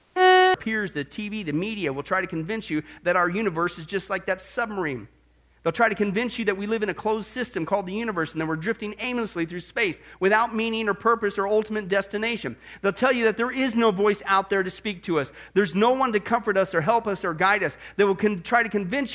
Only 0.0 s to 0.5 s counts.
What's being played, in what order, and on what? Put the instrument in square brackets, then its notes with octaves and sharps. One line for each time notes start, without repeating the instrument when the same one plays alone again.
[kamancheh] F#4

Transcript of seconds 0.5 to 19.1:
peers, the TV, the media, will try to convince you that our universe is just like that submarine They'll try to convince you that we live in a closed system called the universe and that we're drifting aimlessly through space without meaning or purpose or ultimate destination. They'll tell you that there is no voice out there to speak to us. There's no one to comfort us or help us or guide us. They will con- try to convince